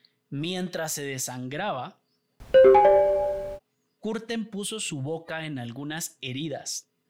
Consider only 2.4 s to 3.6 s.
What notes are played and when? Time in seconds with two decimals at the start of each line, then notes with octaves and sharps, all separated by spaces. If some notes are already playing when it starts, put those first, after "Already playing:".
2.54 C5
2.64 G4
2.75 G#5
2.85 D5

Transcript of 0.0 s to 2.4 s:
Mientras se desangraba,